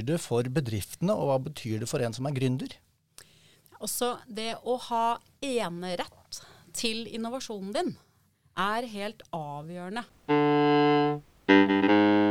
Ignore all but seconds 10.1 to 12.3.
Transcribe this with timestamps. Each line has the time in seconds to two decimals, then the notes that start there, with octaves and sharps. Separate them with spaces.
10.29 D3
11.49 G2
11.68 G2
11.82 G2
11.88 G#2